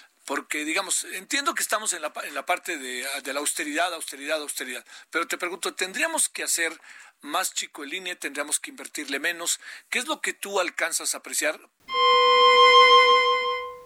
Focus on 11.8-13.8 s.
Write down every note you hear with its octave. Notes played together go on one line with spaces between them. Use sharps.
B4 C6